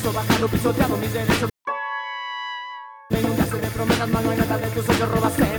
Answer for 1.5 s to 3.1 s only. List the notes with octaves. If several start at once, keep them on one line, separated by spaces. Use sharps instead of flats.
C#5 A5 B5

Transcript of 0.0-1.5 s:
sobajado, pisoteado mis derechos,